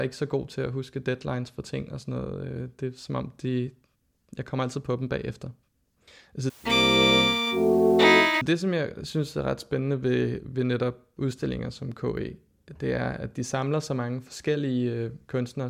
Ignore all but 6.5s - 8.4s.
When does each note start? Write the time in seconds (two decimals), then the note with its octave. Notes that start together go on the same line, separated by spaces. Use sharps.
6.65 C2 A#3 D6
7.53 F2 A3 F#4
7.99 D#4 E4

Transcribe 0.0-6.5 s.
er ikke så god til at huske deadlines for ting og sådan noget. Øh, det er som om, de, jeg kommer altid på dem bagefter. Altså